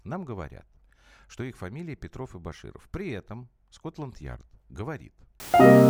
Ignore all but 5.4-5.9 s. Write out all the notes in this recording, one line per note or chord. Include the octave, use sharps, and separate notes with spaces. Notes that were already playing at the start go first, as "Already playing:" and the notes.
F5
C3 G3 A#3 D#5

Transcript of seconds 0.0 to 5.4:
Нам говорят, что их фамилии Петров и Баширов. При этом Скотланд-Ярд говорит–